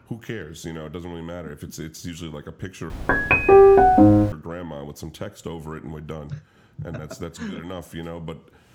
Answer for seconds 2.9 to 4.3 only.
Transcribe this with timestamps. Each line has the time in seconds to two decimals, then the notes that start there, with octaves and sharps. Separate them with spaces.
3.09 G#6
3.31 D#7
3.49 G4
3.77 F#5
3.98 G#2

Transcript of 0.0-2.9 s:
who cares you know it doesn't really matter if it's it's usually like a picture